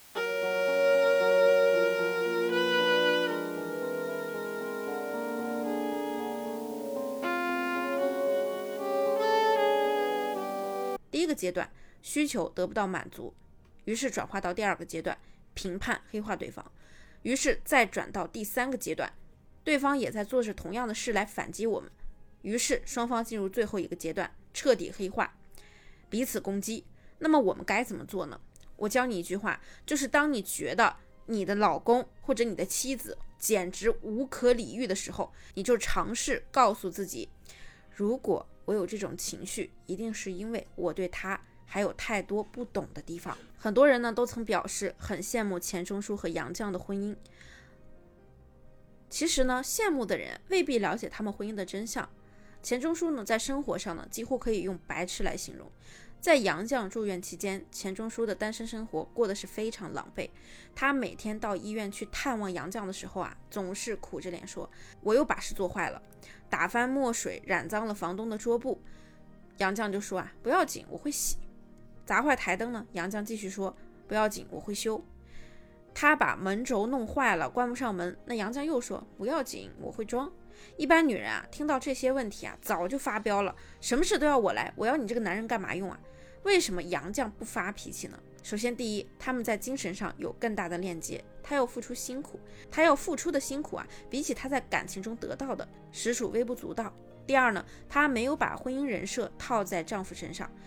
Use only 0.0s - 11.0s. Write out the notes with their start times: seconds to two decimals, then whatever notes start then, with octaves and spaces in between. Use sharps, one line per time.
0.15 F#3 A#4
0.42 F#3
0.68 C#4
0.94 C#4
1.20 F#3
1.47 F#3
1.73 F3
1.99 F3
2.25 A#3
2.51 F3 B4
2.77 D4
3.03 D4
3.30 G#3 A#4
3.56 E3
3.82 C4
4.08 E4
4.34 G#3
4.61 C4
4.87 D3
5.13 A#3
5.39 D3
5.65 D4 G#4
5.91 A#3
6.18 D3
6.44 A3
6.70 C#3
6.96 C4
7.22 C4 F4
7.49 C4
7.74 C#3
8.00 C#4 F#4
8.27 G#3
8.53 G#3
8.79 C#4 G4
9.05 G#3
9.18 A4
9.31 C#4
9.57 D4 G#4
9.84 B3
10.10 G3
10.36 G3 G4
10.62 B3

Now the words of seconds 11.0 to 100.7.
第一个阶段，需求得不到满足，于是转化到第二个阶段，评判黑化对方，于是再转到第三个阶段，对方也在做着同样的事来反击我们，于是双方进入最后一个阶段，彻底黑化，彼此攻击。那么我们该怎么做呢？我教你一句话，就是当你觉得你的老公或者你的妻子简直无可理喻的时候，你就尝试告诉自己，如果。我有这种情绪，一定是因为我对他还有太多不懂的地方。很多人呢都曾表示很羡慕钱钟书和杨绛的婚姻。其实呢，羡慕的人未必了解他们婚姻的真相。钱钟书呢，在生活上呢，几乎可以用白痴来形容。在杨绛住院期间，钱钟书的单身生活过得是非常狼狈。他每天到医院去探望杨绛的时候啊，总是苦着脸说：“我又把事做坏了，打翻墨水，染脏了房东的桌布。”杨绛就说：“啊，不要紧，我会洗。”砸坏台灯呢？杨绛继续说：“不要紧，我会修。”他把门轴弄坏了，关不上门，那杨绛又说：“不要紧，我会装。”一般女人啊，听到这些问题啊，早就发飙了，什么事都要我来，我要你这个男人干嘛用啊？为什么杨绛不发脾气呢？首先，第一，他们在精神上有更大的链接，他要付出辛苦，他要付出的辛苦啊，比起他在感情中得到的，实属微不足道。第二呢，她没有把婚姻人设套在丈夫身上，